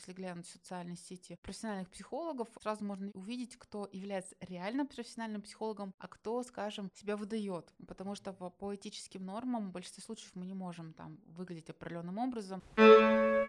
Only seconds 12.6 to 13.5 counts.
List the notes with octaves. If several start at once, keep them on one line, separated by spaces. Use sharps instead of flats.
A3 C#5